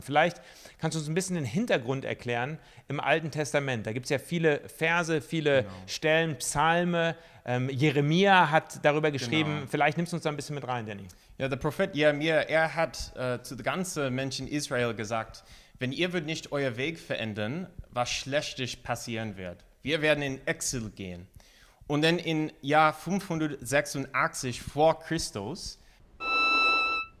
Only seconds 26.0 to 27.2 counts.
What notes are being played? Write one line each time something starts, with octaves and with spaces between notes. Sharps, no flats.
E6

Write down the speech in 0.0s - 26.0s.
Vielleicht kannst du uns ein bisschen den Hintergrund erklären im Alten Testament. Da gibt es ja viele Verse, viele genau. Stellen, Psalme. Ähm, Jeremia hat darüber geschrieben. Genau. Vielleicht nimmst du uns da ein bisschen mit rein, Danny. Ja, der Prophet Jeremia, er hat äh, zu den ganzen Menschen Israel gesagt, wenn ihr wird nicht euer Weg verändern, was Schlechtes passieren wird. Wir werden in Exil gehen. Und dann im Jahr 586 vor Christus,